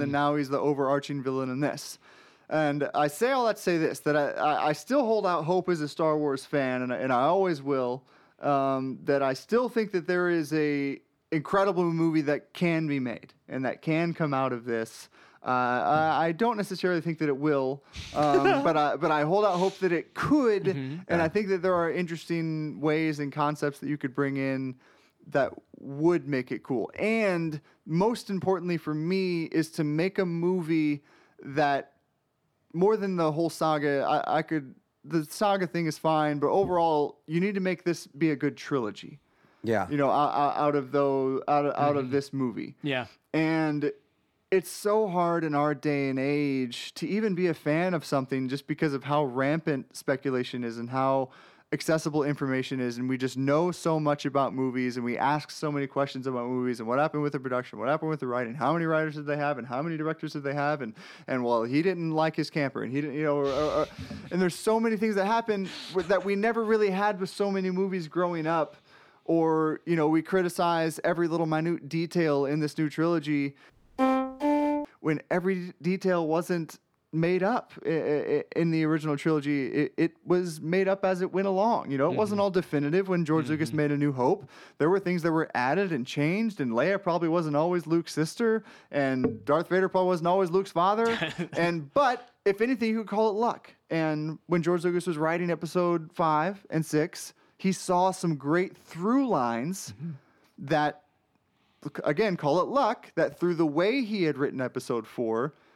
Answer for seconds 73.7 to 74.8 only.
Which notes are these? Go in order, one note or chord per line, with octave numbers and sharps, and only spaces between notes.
C4
D4